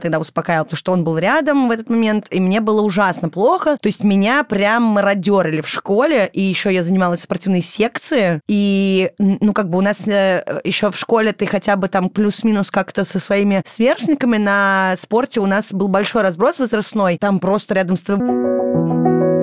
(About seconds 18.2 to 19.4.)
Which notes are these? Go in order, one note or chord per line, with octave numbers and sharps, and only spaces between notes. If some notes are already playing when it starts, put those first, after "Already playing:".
Already playing: B3
F#4
C#5
B3
E3
B3
F#4
C#5